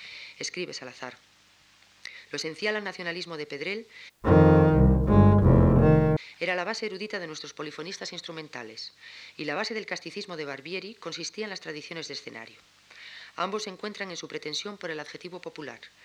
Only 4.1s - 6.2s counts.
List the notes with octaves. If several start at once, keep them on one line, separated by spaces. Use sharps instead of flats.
F2 D#3
C2
G1 G#3
F1 E2
D#3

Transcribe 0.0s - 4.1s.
Escribe Salazar. Lo esencial al nacionalismo de Pedrel